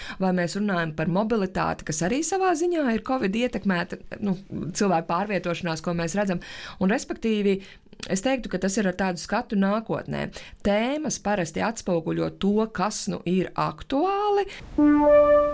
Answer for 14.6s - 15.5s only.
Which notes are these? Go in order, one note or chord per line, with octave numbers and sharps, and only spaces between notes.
D4
D5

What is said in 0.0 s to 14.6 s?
vai mēs runājam par mobilitāti, kas arī savā ziņā ir Covid ietekmēta nu, cilvēku pārvietošanās, ko mēs redzam. Un, respektīvi, Es teiktu, ka tas ir ar tādu skatu nākotnē. Tēmas parasti atspoguļo to, kas nu ir aktuāli,